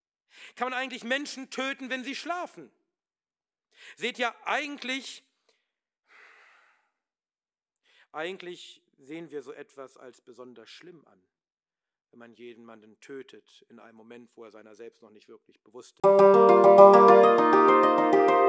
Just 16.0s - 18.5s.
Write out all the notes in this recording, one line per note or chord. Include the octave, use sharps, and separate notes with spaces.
G3
G3
A#3
F4
G3
G3
A#3
F4
D#5
D#4
G4
C5
D#5
D#4
G4
C5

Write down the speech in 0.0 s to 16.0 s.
Kann man eigentlich Menschen töten, wenn sie schlafen? Seht ihr, eigentlich, eigentlich sehen wir so etwas als besonders schlimm an wenn man jemanden tötet in einem Moment, wo er seiner selbst noch nicht wirklich bewusst